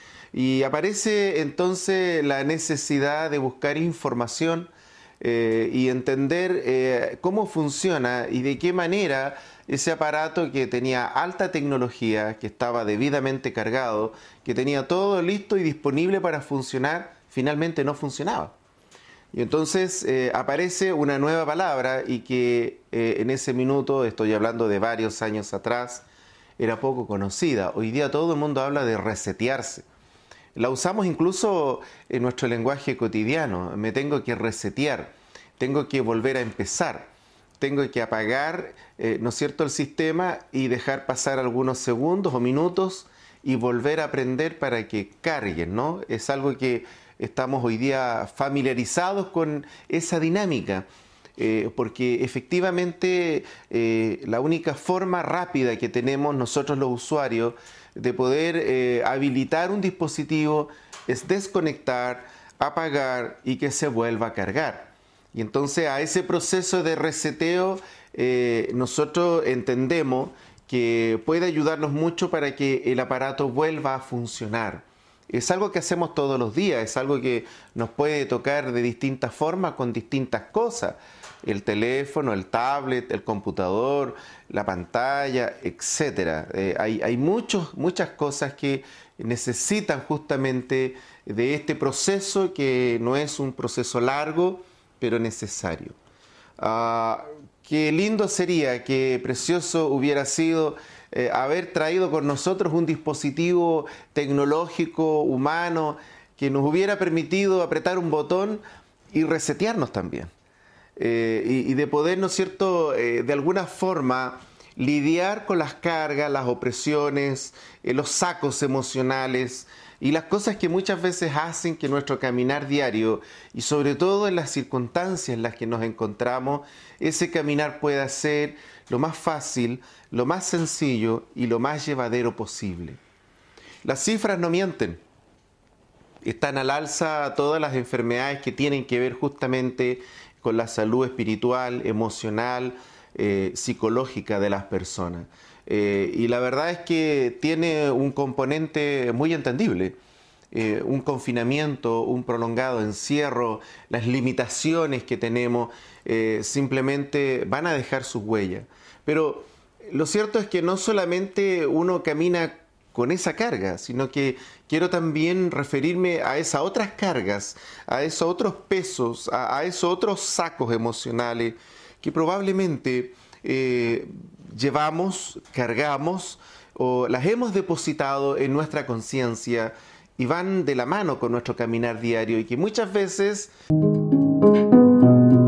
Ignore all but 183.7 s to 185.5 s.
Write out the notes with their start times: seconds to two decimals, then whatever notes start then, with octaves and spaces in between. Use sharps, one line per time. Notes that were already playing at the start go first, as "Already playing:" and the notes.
Already playing: D#3
183.82 G#3
184.12 C#4
184.42 G#3
184.72 B3
185.02 B2
185.32 B2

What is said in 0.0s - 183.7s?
Y aparece entonces la necesidad de buscar información eh, y entender cómo funciona y de qué manera ese aparato que tenía alta tecnología, que estaba debidamente cargado, que tenía todo listo y disponible para funcionar, finalmente no funcionaba. Y entonces eh, aparece una nueva palabra y que eh, en ese minuto, estoy hablando de varios años atrás, era poco conocida. Hoy día todo el mundo habla de resetearse. La usamos incluso en nuestro lenguaje cotidiano. Me tengo que resetear, tengo que volver a empezar, tengo que apagar, eh, ¿no es cierto?, el sistema y dejar pasar algunos segundos o minutos y volver a aprender para que carguen, ¿no? Es algo que estamos hoy día familiarizados con esa dinámica. Eh, porque efectivamente eh, la única forma rápida que tenemos nosotros los usuarios de poder habilitar un dispositivo es desconectar, apagar y que se vuelva a cargar. Y entonces a ese proceso de reseteo nosotros entendemos que puede ayudarnos mucho para que el aparato vuelva a funcionar es algo que hacemos todos los días, es algo que nos puede tocar de distintas formas con distintas cosas. El teléfono, el tablet, el computador, la pantalla, etc. Eh, hay, hay muchas cosas que necesitan justamente de este proceso que no es un proceso largo, pero necesario. Ah, qué lindo sería, qué precioso hubiera sido eh, haber traído con nosotros un dispositivo tecnológico, humano, que nos hubiera permitido apretar un botón y resetearnos también. Eh, y, de poder, ¿no es cierto?, eh, de alguna forma lidiar con las cargas, las opresiones, los sacos emocionales y las cosas que muchas veces hacen que nuestro caminar diario y sobre todo en las circunstancias en las que nos encontramos, ese caminar pueda ser lo más fácil, lo más sencillo y lo más llevadero posible. Las cifras no mienten. Están al alza todas las enfermedades que tienen que ver justamente con la salud espiritual, emocional, eh, psicológica de las personas. Eh, y la verdad es que tiene un componente muy entendible. Eh, un confinamiento, un prolongado encierro, las limitaciones que tenemos, simplemente van a dejar sus huellas. Pero lo cierto es que no solamente uno camina con esa carga, sino que quiero también referirme a esas otras cargas, a esos otros pesos, a, esos otros sacos emocionales que probablemente eh, llevamos, cargamos o las hemos depositado en nuestra conciencia y van de la mano con nuestro caminar diario y que muchas veces